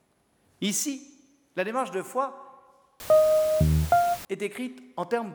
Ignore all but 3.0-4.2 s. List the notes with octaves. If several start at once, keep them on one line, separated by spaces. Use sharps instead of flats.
D#5
D#2
F5